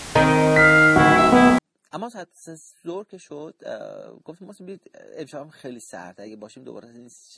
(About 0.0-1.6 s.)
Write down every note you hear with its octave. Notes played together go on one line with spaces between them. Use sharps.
D#3 C4 A#5
F5 B6
D1 E4 F#4
E5
B3 E4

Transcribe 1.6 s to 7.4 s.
اما ساعت زور که شد گفتیم ما امشب خیلی سرد اگه باشیم دوباره این